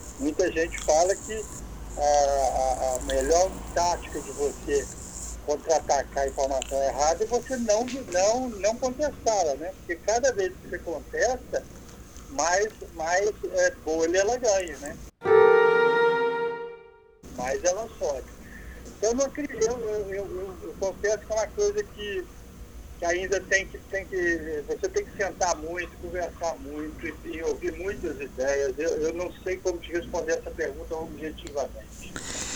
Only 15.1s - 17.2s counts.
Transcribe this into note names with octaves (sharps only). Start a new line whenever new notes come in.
G4 A4 A#4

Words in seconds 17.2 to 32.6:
Mais ela sobe. Então, eu, eu, eu, eu, eu confesso que é uma coisa que que ainda tem que, tem que. Você tem que sentar muito, conversar muito e, e ouvir muitas ideias. Eu, eu não sei como te responder essa pergunta objetivamente.